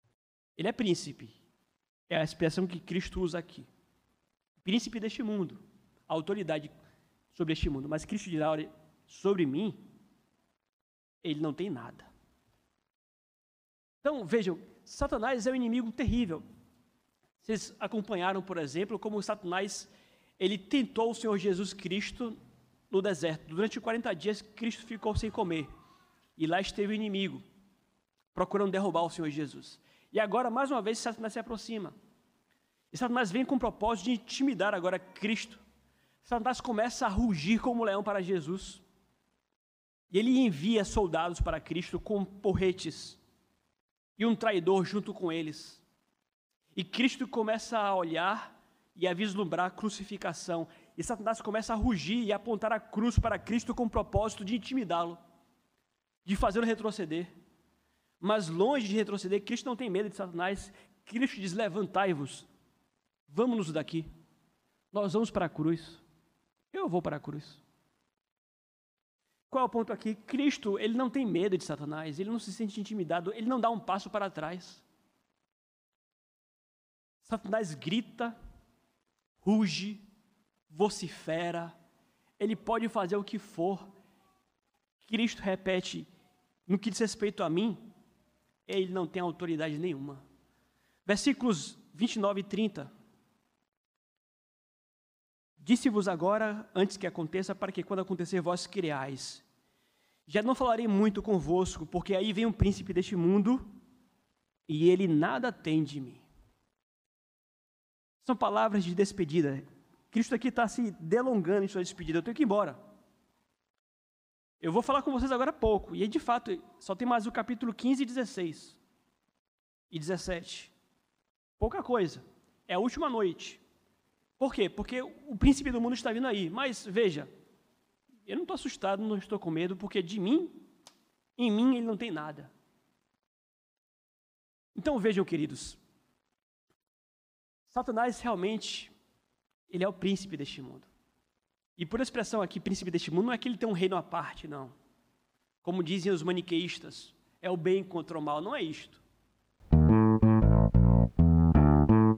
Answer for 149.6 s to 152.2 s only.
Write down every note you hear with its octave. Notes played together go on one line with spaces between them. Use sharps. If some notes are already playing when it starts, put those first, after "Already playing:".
D#2
A2
A2
A1
A#1
E2
D2
A2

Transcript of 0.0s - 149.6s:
Ele é príncipe, é a expressão que Cristo usa aqui. Príncipe deste mundo, autoridade sobre este mundo. Mas Cristo dirá sobre mim, ele não tem nada. Então, vejam, Satanás é um inimigo terrível. Vocês acompanharam, por exemplo, como Satanás ele tentou o Senhor Jesus Cristo no deserto. Durante 40 dias, Cristo ficou sem comer. E lá esteve o inimigo, procurando derrubar o Senhor Jesus. E agora, mais uma vez, Satanás se aproxima. E Satanás vem com o propósito de intimidar agora Cristo. Satanás começa a rugir como um leão para Jesus. E ele envia soldados para Cristo com porretes e um traidor junto com eles. E Cristo começa a olhar e a vislumbrar a crucificação. E Satanás começa a rugir e a apontar a cruz para Cristo com o propósito de intimidá-lo, de fazê-lo retroceder. Mas longe de retroceder, Cristo não tem medo de Satanás. Cristo diz: Levantai-vos, vamos-nos daqui. Nós vamos para a cruz. Eu vou para a cruz. Qual é o ponto aqui? Cristo, ele não tem medo de Satanás, ele não se sente intimidado, ele não dá um passo para trás. Satanás grita, ruge, vocifera, ele pode fazer o que for. Cristo repete: no que diz respeito a mim, ele não tem autoridade nenhuma. Versículos 29 e 30. Disse-vos agora, antes que aconteça, para que quando acontecer vós criais. Já não falarei muito convosco, porque aí vem um príncipe deste mundo e ele nada tem de mim. São palavras de despedida. Cristo aqui está se delongando em sua despedida. Eu tenho que ir embora. Eu vou falar com vocês agora pouco. E de fato, só tem mais o capítulo 15 e 16. E 17. Pouca coisa. É a última noite. Por quê? Porque o príncipe do mundo está vindo aí. Mas veja, eu não estou assustado, não estou com medo, porque de mim, em mim, ele não tem nada. Então vejam, queridos, Satanás realmente, ele é o príncipe deste mundo. E por expressão aqui, príncipe deste mundo, não é que ele tem um reino à parte, não. Como dizem os maniqueístas, é o bem contra o mal, não é isto.